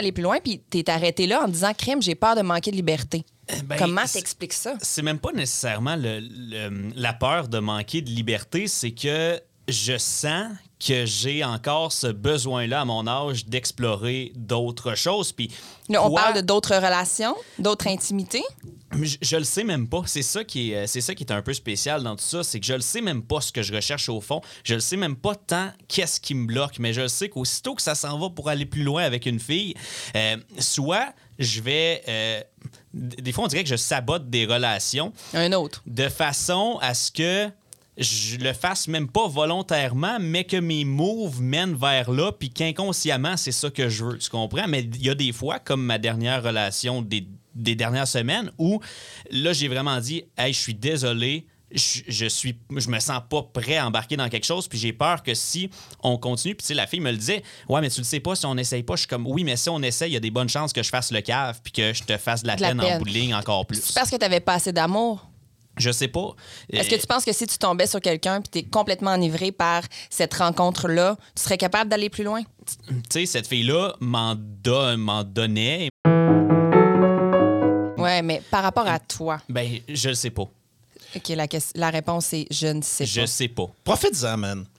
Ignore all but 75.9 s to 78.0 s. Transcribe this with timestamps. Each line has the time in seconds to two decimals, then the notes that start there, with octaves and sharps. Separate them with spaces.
76.05 E3
76.28 G#2
76.50 E3
76.72 F#3 A4
76.95 F#3
77.02 C#5
77.18 F#3
77.33 C#5
77.39 G#2
77.62 G#2 B4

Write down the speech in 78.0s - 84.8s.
Ouais, mais par rapport à toi. Ben, je le sais pas. OK, la, réponse est je ne sais Je pas. sais pas. Profite-en, man.